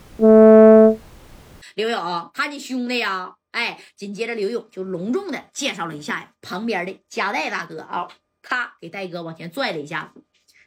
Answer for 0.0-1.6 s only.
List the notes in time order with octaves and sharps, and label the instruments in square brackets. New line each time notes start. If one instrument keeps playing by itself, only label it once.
[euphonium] A3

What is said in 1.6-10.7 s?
刘勇，他你兄弟呀？哎，紧接着刘勇就隆重的介绍了一下，旁边的加代大哥啊，咔给戴哥往前拽了一下。